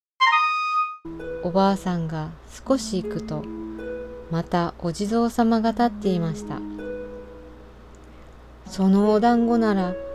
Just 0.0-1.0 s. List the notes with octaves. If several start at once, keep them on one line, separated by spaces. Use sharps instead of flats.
C6
A#5
D#6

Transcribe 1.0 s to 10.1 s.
おばあさんが少し行くとまたお地蔵様が立っていました。そのお団子なら